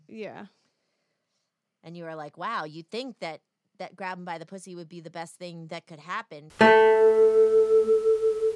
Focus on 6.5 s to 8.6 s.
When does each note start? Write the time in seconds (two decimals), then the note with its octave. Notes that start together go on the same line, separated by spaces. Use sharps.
6.61 A3 A4